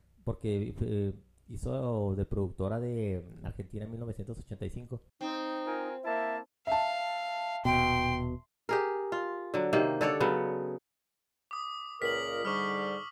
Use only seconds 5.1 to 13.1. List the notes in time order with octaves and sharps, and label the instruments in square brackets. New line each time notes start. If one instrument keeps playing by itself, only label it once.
[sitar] C4 [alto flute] D#4
[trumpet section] F4 A#4 G#5
[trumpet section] A#3 E4 A5 [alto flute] E5
[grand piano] E5 A5 [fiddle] F5
[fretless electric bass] D#1 B2 [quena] G5 [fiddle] C6
[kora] G4 G#4 A#4
F4
D3 F#3
C3 D#3 A#3
D3 A4 C#5 D5
C#3 F#3 B3
[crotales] D6 D#6
[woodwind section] C#2 A#2 A#4 [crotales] B6 F#7
[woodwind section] G#2 D3 G3 [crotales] C#6 D6 F6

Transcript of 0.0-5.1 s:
porque eh, hizo de productora de Argentina en 1985.